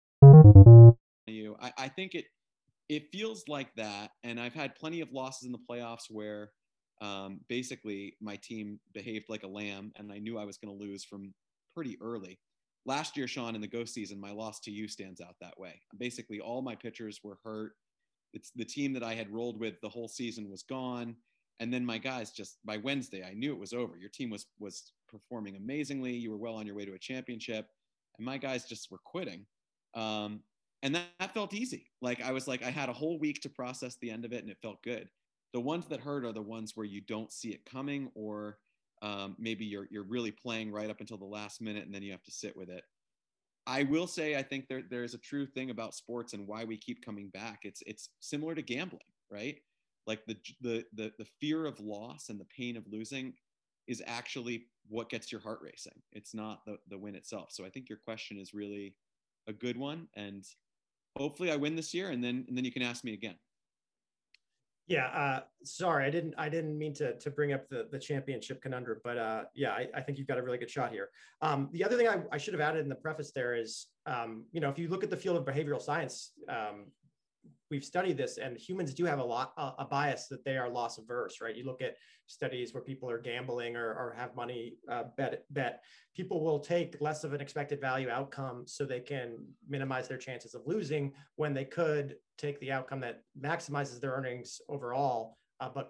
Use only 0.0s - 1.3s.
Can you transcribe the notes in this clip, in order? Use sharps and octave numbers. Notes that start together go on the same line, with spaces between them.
C#3
D#3
G#2
G2
A#2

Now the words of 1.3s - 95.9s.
of you. I, I think it it feels like that, and I've had plenty of losses in the playoffs where um, basically my team behaved like a lamb, and I knew I was going to lose from pretty early. Last year, Sean, in the ghost season, my loss to you stands out that way. Basically, all my pitchers were hurt it's the team that I had rolled with the whole season was gone. And then my guys just by Wednesday, I knew it was over. Your team was was performing amazingly. You were well on your way to a championship, and my guys just were quitting. Um, and that, that felt easy. Like I was like I had a whole week to process the end of it, and it felt good. The ones that hurt are the ones where you don't see it coming, or um, maybe you're you're really playing right up until the last minute, and then you have to sit with it. I will say I think there there's a true thing about sports and why we keep coming back. It's it's similar to gambling, right? Like the the the, the fear of loss and the pain of losing is actually what gets your heart racing. It's not the, the win itself. So I think your question is really a good one. And hopefully I win this year and then and then you can ask me again. Yeah, uh, sorry, I didn't. I didn't mean to to bring up the the championship conundrum, but uh, yeah, I, I, think you've got a really good shot here. Um, the other thing I, I, should have added in the preface there is, um, you know, if you look at the field of behavioral science, um, we've studied this and humans do have a lot a bias that they are loss averse right? You look at studies where people are gambling or, or have money uh, bet bet people will take less of an expected value outcome so they can minimize their chances of losing when they could take the outcome that maximizes their earnings overall uh, but